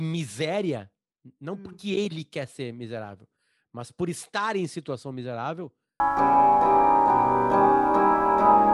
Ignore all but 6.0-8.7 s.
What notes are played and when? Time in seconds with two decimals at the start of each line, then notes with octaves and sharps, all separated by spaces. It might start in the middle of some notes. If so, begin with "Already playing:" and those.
Already playing: C#4 E4
6.17 C#3 G3 B3 G4
6.61 E3 A#3 D#4 G4
7.06 B2 G3 B3 G4
7.50 D#3 G3 C#4
7.94 G3 A#3 E4
8.38 A#2 G#3 D#4 G#4